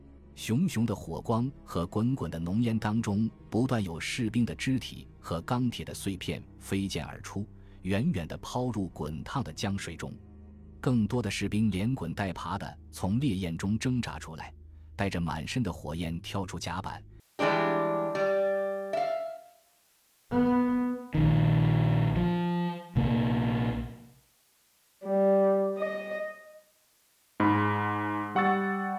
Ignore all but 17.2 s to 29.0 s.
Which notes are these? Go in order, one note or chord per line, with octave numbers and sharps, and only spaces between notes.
E3 G3 G#3 D4 G4
G3
E5 F5
B3
A#1 D#3
F3
A#1 C3 A#3
G3
D#5
G#2 G#3 B5
G3 F#5 C#6 E6 A6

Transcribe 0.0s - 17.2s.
熊熊的火光和滚滚的浓烟当中，不断有士兵的肢体和钢铁的碎片飞溅而出，远远地抛入滚烫的江水中。更多的士兵连滚带爬地从烈焰中挣扎出来，带着满身的火焰跳出甲板，